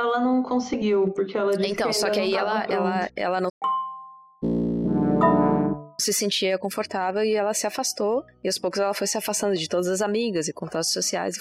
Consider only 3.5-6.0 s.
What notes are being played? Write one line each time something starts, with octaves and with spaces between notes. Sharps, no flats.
G5 C6
A#1
D3 G3 D#4
E5 B5 D#6